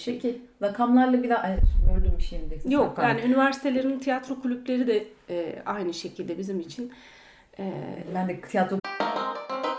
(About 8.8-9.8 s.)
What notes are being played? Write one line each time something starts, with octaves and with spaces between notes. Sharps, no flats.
G4
A3 A#3 D#4 A#4
G#3 C4 A#4
D5
C4 C#4
C4 D#4 B4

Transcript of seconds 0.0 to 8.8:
şey. Peki rakamlarla bir daha Ay, böldüm şimdi. Yok Pardon. yani üniversitelerin tiyatro kulüpleri de e, aynı şekilde bizim için. E, ben de tiyatro